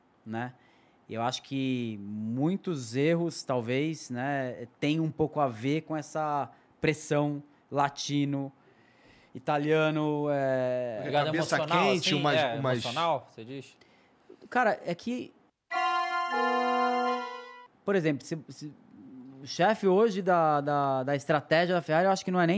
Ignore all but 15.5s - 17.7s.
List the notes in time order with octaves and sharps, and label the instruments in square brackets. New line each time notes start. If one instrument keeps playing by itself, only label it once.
[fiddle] F4 [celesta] F#5 C#6 B6 [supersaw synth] C6 F6
[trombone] B3 [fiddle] F4 [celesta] A#4 G#5 A6
[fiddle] B4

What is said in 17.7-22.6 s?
por exemplo, se- se- o chefe hoje da, da, da estratégia da Ferrari, eu acho que não é nem